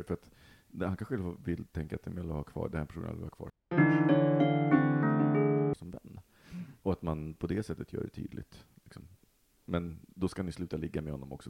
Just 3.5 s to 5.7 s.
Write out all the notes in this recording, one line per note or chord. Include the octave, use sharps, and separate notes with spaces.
F3
D3 E3 D#4
D3 C#5
D3 F5
D3 C4
A3
D3
G#4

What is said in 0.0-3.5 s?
För att han kanske vill tänka att jag vill ha kvar, den här personen vill ha kvar